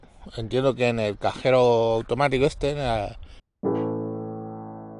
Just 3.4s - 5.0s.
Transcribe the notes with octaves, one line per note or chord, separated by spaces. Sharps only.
A1 A2 E3 A3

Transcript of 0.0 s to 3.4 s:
entiendo que en el cajero automático este, la,